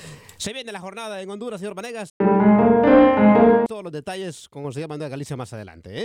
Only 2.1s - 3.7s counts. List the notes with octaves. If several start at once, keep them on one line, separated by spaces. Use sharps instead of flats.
G3
G#3
A#3
D4
C4
G#3
A#3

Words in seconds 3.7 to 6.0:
Todos los detalles con el señor Manuel Galicia más adelante.